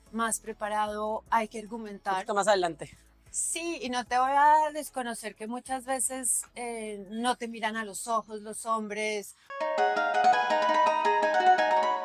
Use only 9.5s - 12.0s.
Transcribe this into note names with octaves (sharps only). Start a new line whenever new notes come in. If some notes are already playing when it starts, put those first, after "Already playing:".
Already playing: C#5
D#4
G#4 F#5
D#4 F5
G#4 F#5
F#5
B4 G#5
D#4 A#5
B5
D#4
B5
D#5 A#5
G#4 A#5
D#4 G#5
F#5
F#4
F#5
D#4 G#5
A#5
C#5
B5